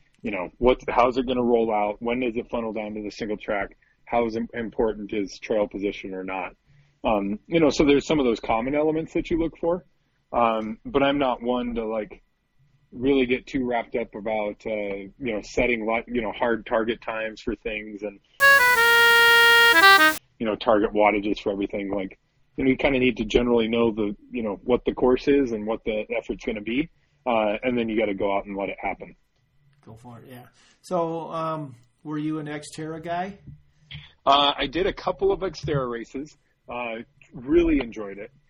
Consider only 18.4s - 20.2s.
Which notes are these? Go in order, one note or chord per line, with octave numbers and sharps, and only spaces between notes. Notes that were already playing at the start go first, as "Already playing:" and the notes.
C#5
B4
A#4
E4
G4
D#4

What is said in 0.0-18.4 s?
You know, what's how's it going to roll out? When does it funnel down to the single track? How important is trail position or not? Um, you know, so there's some of those common elements that you look for. Um, but I'm not one to like really get too wrapped up about uh, you know setting like, you know hard target times for things and